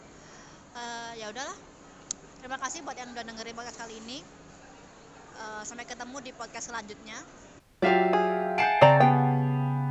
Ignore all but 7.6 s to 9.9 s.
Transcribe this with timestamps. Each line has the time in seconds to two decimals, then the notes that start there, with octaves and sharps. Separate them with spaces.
7.82 F#3 F4 G4 D5 E5 F5
8.13 G#4
8.58 F#5 G#5 A5 G6 C7 D7
8.81 C#3 C4 D5 A#5
9.00 B3 G4 G5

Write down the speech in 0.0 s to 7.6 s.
Uh, ya udahlah. Terima kasih buat yang udah dengerin podcast kali ini. Uh, sampai ketemu di podcast selanjutnya.